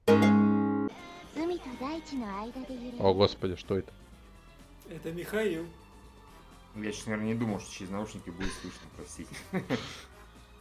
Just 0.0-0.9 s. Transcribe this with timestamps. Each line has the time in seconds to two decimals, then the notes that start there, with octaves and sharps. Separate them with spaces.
0.07 G#2 G#3 C#4 A#4 D#5
0.22 C#5 F5